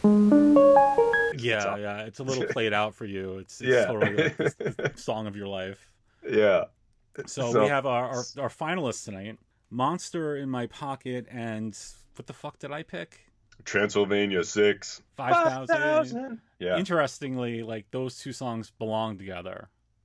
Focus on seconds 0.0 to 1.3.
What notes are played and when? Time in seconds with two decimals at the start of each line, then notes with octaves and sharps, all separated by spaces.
0.04 G#3
0.32 D4
0.56 C#5
0.76 G#5
0.98 A#4
1.13 G#6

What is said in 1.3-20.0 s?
yeah, it's yeah. It's a little played out for you. It's, it's Yeah. totally like the song of your life. Yeah. So, So- we have our, our our finalists tonight: Monster in my pocket, and what the fuck did I pick? Transylvania Six. Five thousand. Yeah. Interestingly, like those two songs belong together.